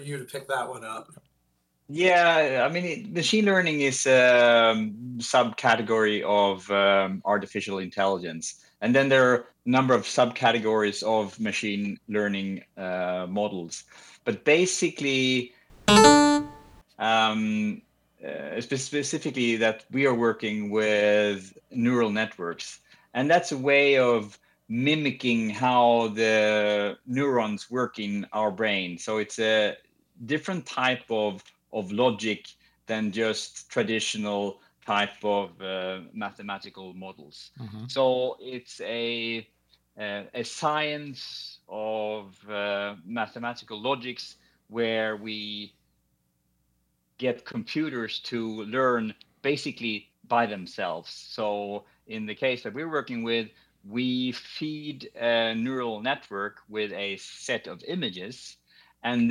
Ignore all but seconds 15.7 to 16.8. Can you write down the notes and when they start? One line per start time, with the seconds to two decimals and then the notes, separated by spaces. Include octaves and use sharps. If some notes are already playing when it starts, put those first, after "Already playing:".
15.88 G#3
15.96 A4
16.04 D4